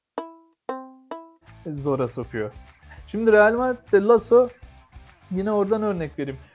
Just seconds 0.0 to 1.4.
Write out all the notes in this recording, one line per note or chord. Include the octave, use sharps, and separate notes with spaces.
E4
C4
E4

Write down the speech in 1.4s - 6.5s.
zora sokuyor. Şimdi Real Madrid'de Lasso yine oradan örnek vereyim.